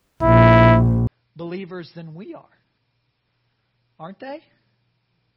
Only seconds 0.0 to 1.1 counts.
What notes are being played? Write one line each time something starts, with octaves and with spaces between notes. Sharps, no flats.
A#1 E4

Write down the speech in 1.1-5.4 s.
believers than we are, aren't they?